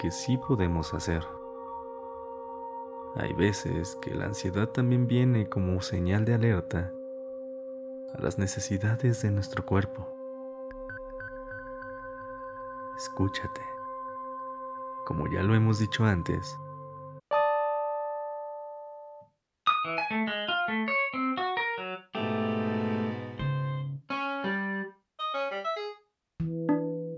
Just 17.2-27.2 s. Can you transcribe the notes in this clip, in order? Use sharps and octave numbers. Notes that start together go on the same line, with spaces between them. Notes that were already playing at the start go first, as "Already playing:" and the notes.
D5 A5 D#6
D#6
E3
G#5
A3
G#3
F4
A3
C#5
C4
F#4
A#4
F#3
G#2 B2 A3 G4
C#3 C5
C#4
G3
D#5
C#4
G3
E5
G#4
E3
D4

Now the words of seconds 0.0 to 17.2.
que sí podemos hacer. Hay veces que la ansiedad también viene como señal de alerta a las necesidades de nuestro cuerpo. Escúchate. Como ya lo hemos dicho antes,